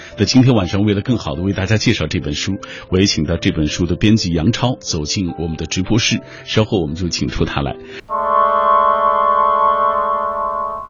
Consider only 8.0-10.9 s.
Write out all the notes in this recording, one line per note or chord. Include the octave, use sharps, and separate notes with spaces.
G#3 A3 D5 C6 C#6